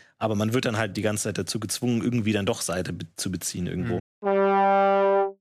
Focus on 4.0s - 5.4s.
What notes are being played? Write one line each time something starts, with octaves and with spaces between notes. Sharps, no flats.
G3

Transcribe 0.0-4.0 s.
Aber man wird dann halt die ganze Zeit dazu gezwungen, irgendwie dann doch Seite be zu beziehen irgendwo.